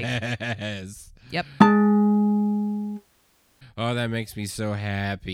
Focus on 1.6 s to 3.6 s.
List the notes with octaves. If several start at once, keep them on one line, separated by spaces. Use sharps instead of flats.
G#3 A5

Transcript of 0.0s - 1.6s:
Yes. Yep.